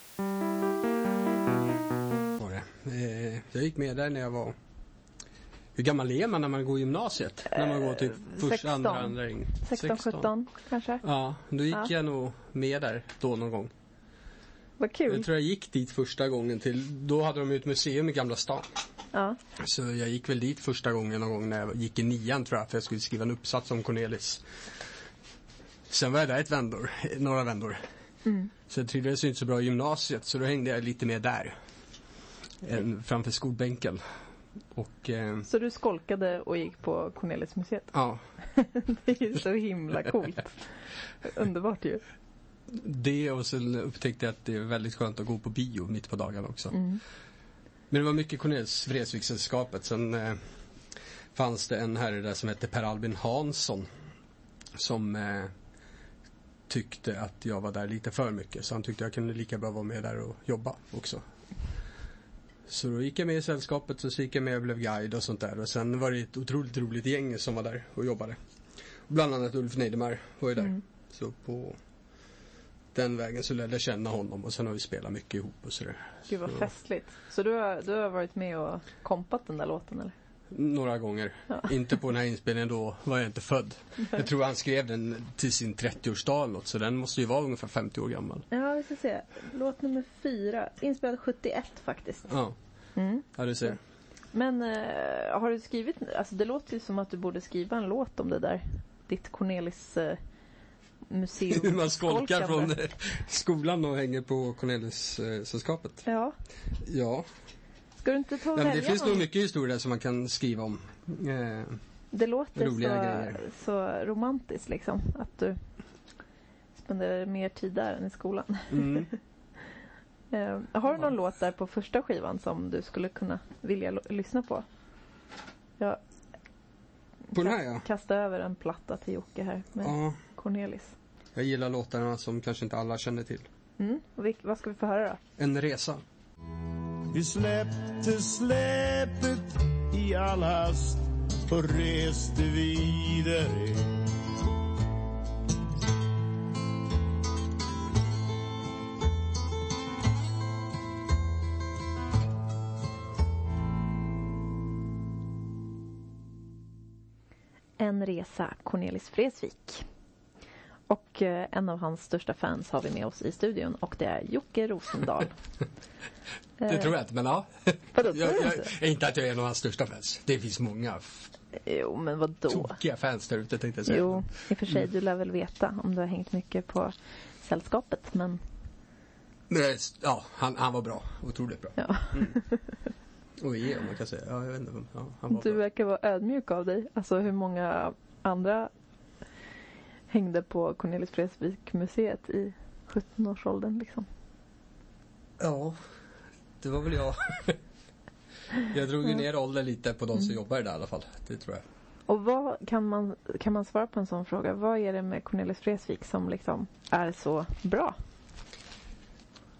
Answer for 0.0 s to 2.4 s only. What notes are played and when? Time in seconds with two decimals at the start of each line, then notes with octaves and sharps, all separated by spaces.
0.19 G3
0.41 E4
0.62 G4
0.83 A#3
1.05 G3
1.26 E4
1.47 B2
1.69 D#4
1.90 B2
2.11 A#3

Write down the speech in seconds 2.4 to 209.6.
vare. Eh, jag gick med där när jag var... Hur gammal är man när man går gymnasiet? när man går typ första, 16. andra, andra ring. 16, 17 kanske? Ja, då gick Ja. jag nog med där då någon gång. Vad kul. Jag tror jag gick dit första gången till, då hade de ju ett museum i Gamla stan. Ja. Så jag gick väl dit första gången någon gång när jag gick i nian tror jag, för jag skulle skriva en uppsats om Cornelis. Sen var jag där ett vändor, några vändor. Mm. Så jag trivdes ju inte så bra i gymnasiet, så då hängde jag lite mer där. Än framför skolbänken. Och eh, Så du skolkade och gick på Cornelismuseet? ja, Det är ju så himla coolt. Underbart ju. det och sen upptäckte jag att det är väldigt skönt att gå på bio mitt på dagen också. Mm. Men det var mycket Cornelis Vreeswijk-sällskapet. Sen eh, fanns det en herre där som hette Per Albin Hansson. Som eh, tyckte att jag var där lite för mycket. Så han tyckte jag kunde lika bra vara med där och jobba också. Så då gick jag med i sällskapet och så gick jag med och blev guide och sånt där. Och sen var det ett otroligt roligt gäng som var där och jobbade. Bland annat Ulf Neidemar var ju där. Mm. Så på den vägen så lärde jag känna honom och sen har vi spelat mycket ihop och sådär. Gud vad Så- festligt. Så du har, du har varit med och kompat den där låten eller? Några gånger. Ja. Inte på den här inspelningen då var jag inte född. Jag tror han skrev den till sin 30-årsdag eller något, så den måste ju vara ungefär 50 år gammal. Ja, vi ska se. Låt nummer fyra. Inspelad 71 faktiskt. Ja, Mm. ja du ser. Men eh, har du skrivit, alltså det låter ju som att du borde skriva en låt om det där. Ditt Cornelis eh, museum. Hur man skolkar från eh, skolan och hänger på Cornelis-sällskapet. Ja. Ja, Ska du inte ta och ja men det välja finns någon? nog mycket historier som man kan skriva om. Eh, Det låter så, grejer. så romantiskt liksom. Att du spenderar mer tid där än i skolan. mm. Eh, har du någon låt där på första skivan som du skulle kunna vilja lyssna på? Jag På den här ja. kastar över en platta till Jocke här med ja. Cornelis. Jag gillar låtarna som kanske inte alla känner till. Mm. Och vilk- vad ska vi få höra då? En resa. Vi släppte släpet i all hast och reste vidare. En resa, Cornelis Vreeswijk. Och eh, en av hans största fans har vi med oss i studion och det är Jocke Rosendahl. Det tror jag inte, men ja. Vadå, jag, jag, inte? att jag är en av hans största fans. Det finns många Jo, men vad då? tokiga fans där ute tänkte jag säga. Jo, i och för sig, du lär väl veta om du har hängt mycket på sällskapet, men Ja, han, han var bra. Otroligt bra. ja. Och är om man kan säga. Ja, jag vet inte. Ja, han var Du bra. verkar vara ödmjuk av dig. Alltså hur många andra hängde på Cornelis Vreeswijk museet i 17-årsåldern liksom. Ja, det var väl jag. jag drog ju ner åldern lite på de Mm. som jobbar där i alla fall. Det tror jag. Och vad kan man, kan man svara på en sån fråga? Vad är det med Cornelis Vreeswijk som liksom är så bra?